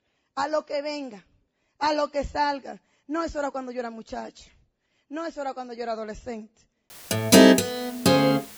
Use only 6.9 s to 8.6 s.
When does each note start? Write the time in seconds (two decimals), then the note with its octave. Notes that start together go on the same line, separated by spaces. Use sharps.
7.11 A2
7.32 G3 C4 D#4 E4 G#4 A4
7.58 B3
8.06 D2 C#4 G#4 C5 F5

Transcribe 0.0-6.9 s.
a lo que venga, a lo que salga. No, eso era cuando yo era muchacho. No, eso era cuando yo era adolescente.